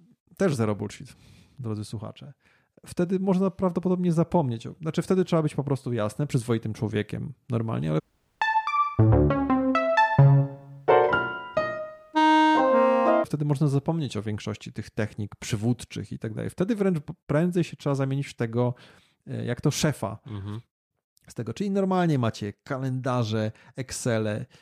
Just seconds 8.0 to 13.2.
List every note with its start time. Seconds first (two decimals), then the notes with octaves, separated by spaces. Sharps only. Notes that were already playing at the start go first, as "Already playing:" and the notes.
8.41 A5
8.67 D6
8.99 A2
9.12 D2
9.30 C#4
9.50 C4
9.75 E5
9.97 A5
10.19 C#3
10.88 F#4 A4 A#4 C5 D5 F#5
11.09 B5 F6
11.57 D#5
12.15 D#4
12.55 C4 C5 F5
12.71 A#3
13.05 E4 D#5 F5